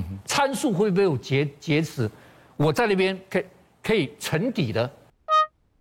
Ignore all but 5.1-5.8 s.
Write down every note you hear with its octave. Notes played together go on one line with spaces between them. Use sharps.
D#5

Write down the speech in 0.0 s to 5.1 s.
参数会不会有劫劫持？我在那边可以可以沉底的，